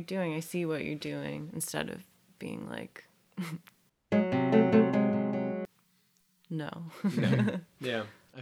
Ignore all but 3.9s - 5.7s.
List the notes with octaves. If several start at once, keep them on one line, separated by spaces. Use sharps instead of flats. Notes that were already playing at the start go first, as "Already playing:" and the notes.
F#3 G#3
C3
F#3 A3
C3 A3
F#3 G#3
C3
F#3